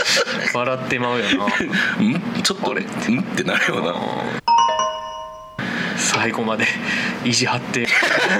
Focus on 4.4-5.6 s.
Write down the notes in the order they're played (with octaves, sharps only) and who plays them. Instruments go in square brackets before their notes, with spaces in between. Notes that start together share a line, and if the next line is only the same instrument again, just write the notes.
[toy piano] A#5
C6
D#5
C6